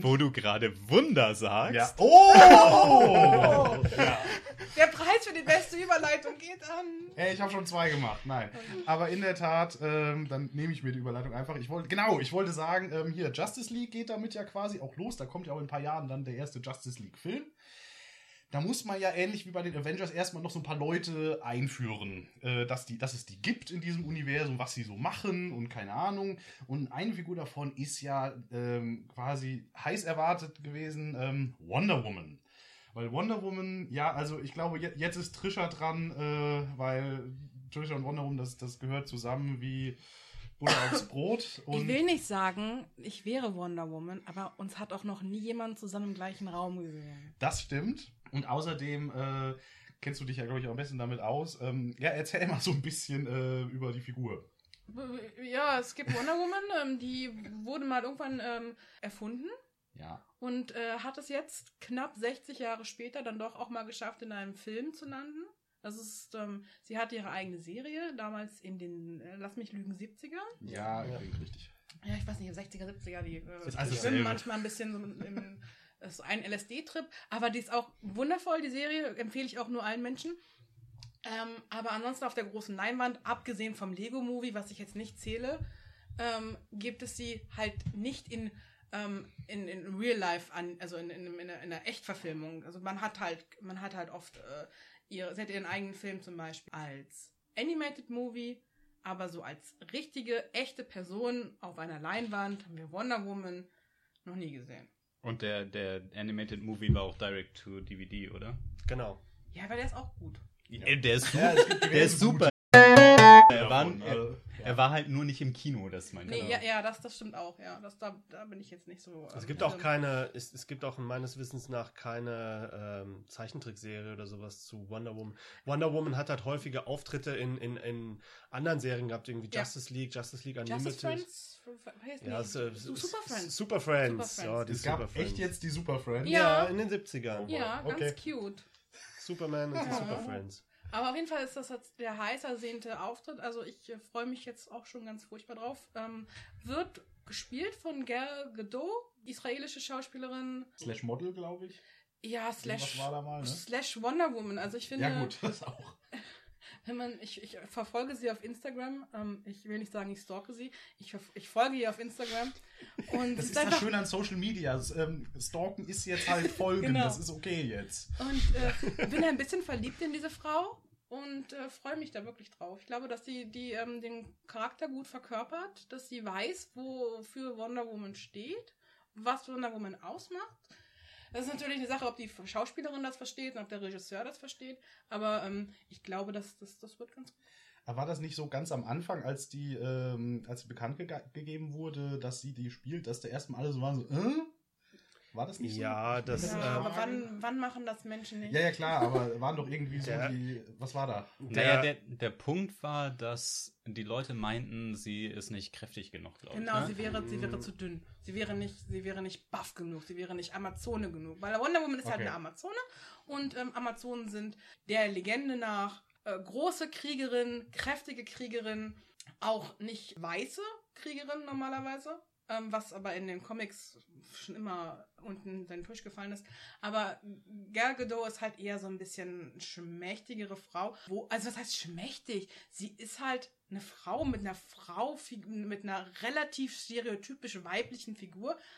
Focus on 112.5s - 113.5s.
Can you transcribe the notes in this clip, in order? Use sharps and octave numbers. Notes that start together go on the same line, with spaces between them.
B3
C#4
A3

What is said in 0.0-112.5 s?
Und wo du gerade Wunder sagst, Ja. Oh! ja. der Preis für die beste Überleitung geht an. Hey, ich habe schon zwei gemacht. Nein. Aber in der Tat, ähm, dann nehme ich mir die Überleitung einfach. Ich wollte, genau, ich wollte sagen, ähm, hier, Justice League geht damit ja quasi auch los. Da kommt ja auch in ein paar Jahren dann der erste Justice League-Film. Da muss man ja ähnlich wie bei den Avengers erstmal noch so ein paar Leute einführen, äh, dass, die, dass es die gibt in diesem Universum, was sie so machen und keine Ahnung. Und eine Figur davon ist ja ähm, quasi heiß erwartet gewesen, ähm, Wonder Woman. Weil Wonder Woman, ja, also ich glaube, je- jetzt ist Trisha dran, äh, weil Trisha und Wonder Woman, das, das gehört zusammen wie Butter aufs Brot. Ich will nicht sagen, ich wäre Wonder Woman, aber uns hat auch noch nie jemand zusammen im gleichen Raum gesehen. das stimmt. Und außerdem äh, kennst du dich ja, glaube ich, auch am besten damit aus. Ähm, ja, erzähl mal so ein bisschen äh, über die Figur. Ja, es gibt Wonder Woman, ähm, die wurde mal irgendwann ähm, erfunden Ja. und äh, hat es jetzt knapp 60 Jahre später dann doch auch mal geschafft, in einem Film zu landen. Das ist, ähm, sie hatte ihre eigene Serie, damals in den, äh, lass mich lügen, 70er. Ja, klingt richtig. Ja, ich weiß nicht, 60er, 70er, die äh, Ist also schwimmen manchmal ein bisschen so im, ist so ein LSD-Trip, aber die ist auch wundervoll, die Serie, empfehle ich auch nur allen Menschen. Ähm, aber ansonsten auf der großen Leinwand, abgesehen vom Lego-Movie, was ich jetzt nicht zähle, ähm, gibt es sie halt nicht in, ähm, in, in Real Life an, also in, in, in, einer, in einer Echtverfilmung. Also man hat halt, man hat halt oft äh, ihre, sie hat ihren eigenen Film zum Beispiel als Animated Movie, aber so als richtige, echte Person auf einer Leinwand haben wir Wonder Woman noch nie gesehen. Und der, der Animated Movie war auch direct to DVD, oder? Genau. Ja, aber der ist auch gut. Ja. Der ist, Ja, der ist super.